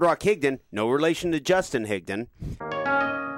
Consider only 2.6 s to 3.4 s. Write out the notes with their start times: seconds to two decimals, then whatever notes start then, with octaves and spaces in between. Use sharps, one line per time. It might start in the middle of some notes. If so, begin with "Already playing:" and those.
Already playing: D#2 A#3
2.72 C#5
2.86 C#4
3.01 D#5